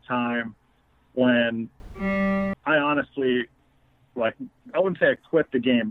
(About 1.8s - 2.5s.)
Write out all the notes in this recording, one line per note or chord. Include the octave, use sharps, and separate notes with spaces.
G3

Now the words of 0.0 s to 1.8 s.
time when